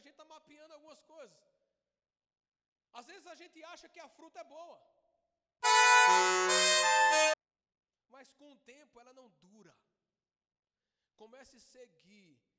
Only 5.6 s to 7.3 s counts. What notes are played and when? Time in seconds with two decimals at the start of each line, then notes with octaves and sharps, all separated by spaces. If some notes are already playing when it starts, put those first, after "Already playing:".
5.64 A4 B4 F#5
6.08 F#3
6.49 C5 D#5
6.83 A5
7.11 D#4